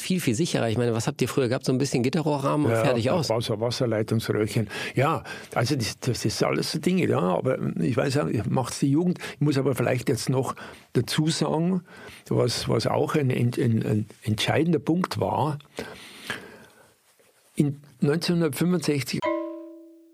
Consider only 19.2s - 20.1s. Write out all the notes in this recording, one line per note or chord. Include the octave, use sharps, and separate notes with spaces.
E4 D5 D#5 B5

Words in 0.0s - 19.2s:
viel, viel sicherer. Ich meine, was habt ihr früher gehabt? So ein bisschen Gitterrohrrahmen und fertig aus. Wasser, Wasserleitungsröhrchen. Ja, also das, das ist alles so Dinge, ja. Aber ich weiß ja, macht's die Jugend. Ich muss aber vielleicht jetzt noch dazu sagen, was, was auch ein, ein, ein entscheidender Punkt war. In 1965,